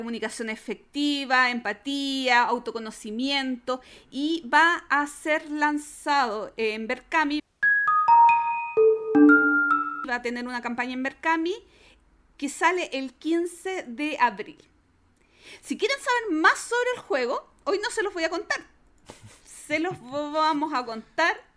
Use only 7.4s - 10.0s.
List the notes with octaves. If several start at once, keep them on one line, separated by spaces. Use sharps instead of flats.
G#6
D#6
A#5
D#7
A4
D4
F6
E6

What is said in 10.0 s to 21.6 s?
va a tener una campaña en Berkami que sale el 15 de abril. Si quieren saber más sobre el juego, hoy no se los voy a contar. Se los vamos a contar